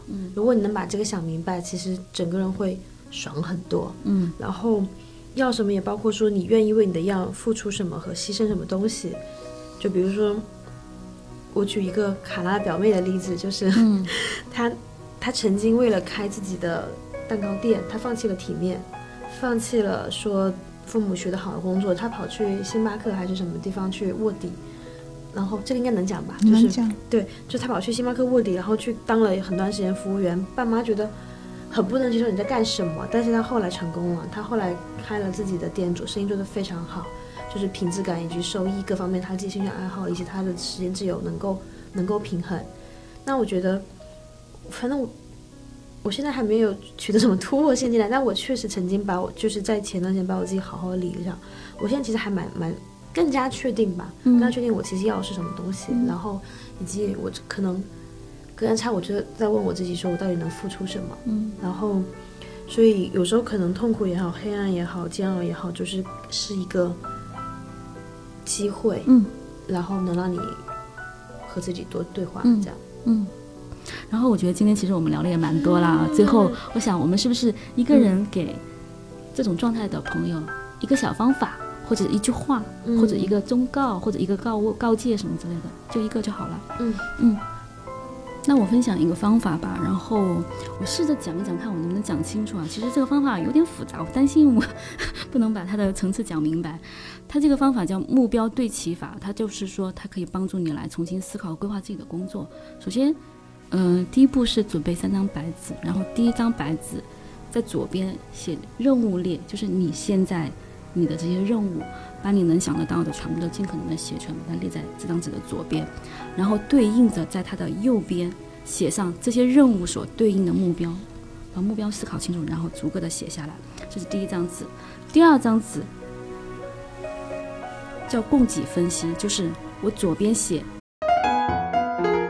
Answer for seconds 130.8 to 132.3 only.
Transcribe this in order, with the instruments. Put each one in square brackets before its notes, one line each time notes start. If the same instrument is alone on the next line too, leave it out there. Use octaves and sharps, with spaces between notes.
[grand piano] D#5
F5
F#5
B3 G#5
F2 F#5
B3 F5
F3
G#4
A#4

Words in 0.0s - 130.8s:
嗯，如果你能把这个想明白，其实整个人会爽很多。嗯，然后要什么也包括说你愿意为你的要付出什么和牺牲什么东西。就比如说，我举一个卡拉表妹的例子，就是她她曾经为了开自己的蛋糕店，她放弃了体面，放弃了说父母学的好的工作，她跑去星巴克还是什么地方去卧底。然后这个应该能讲吧？就是对，就她跑去星巴克卧底，然后去当了很段时间服务员。爸妈觉得很不能接受你在干什么，但是他后来成功了，他后来开了自己的店，主生意做得非常好，就是品质感以及收益各方面，他自己兴趣爱好以及他的时间自由能够能够平衡。那我觉得，反正我我现在还没有取得什么突破性进来，但我确实曾经把我就是在前段时间把我自己好好的理一下。我现在其实还蛮蛮。更加确定吧，更加确定我其实要的是什么东西，然后以及我可能隔三差五就在问我自己，说我到底能付出什么。嗯，然后所以有时候可能痛苦也好，黑暗也好，煎熬也好，就是是一个机会。嗯，然后能让你和自己多对话，这样。嗯，然后我觉得今天其实我们聊的也蛮多了。最后，我想我们是不是一个人给这种状态的朋友一个小方法？或者一句话，或者一个忠告，或者一个告告诫什么之类的，就一个就好了。嗯嗯。那我分享一个方法吧，然后我试着讲一讲，看我能不能讲清楚啊。其实这个方法有点复杂，我担心我不能把它的层次讲明白。它这个方法叫目标对齐法，它就是说它可以帮助你来重新思考、规划自己的工作。首先，嗯，第一步是准备三张白纸，然后第一张白纸在左边写任务列，就是你现在。你的这些任务，把你能想得到的全部都尽可能的写全，把它列在这张纸的左边，然后对应着在它的右边写上这些任务所对应的目标，把目标思考清楚，然后逐个的写下来。这是第一张纸，第二张纸叫供给分析，就是我左边写